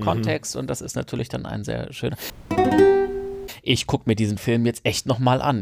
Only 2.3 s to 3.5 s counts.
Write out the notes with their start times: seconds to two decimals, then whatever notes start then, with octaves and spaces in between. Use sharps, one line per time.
2.51 E4
2.58 F#4
2.64 C4
2.71 D#4
2.78 G4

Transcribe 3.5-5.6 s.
Ich gucke mir diesen Film jetzt echt nochmal an.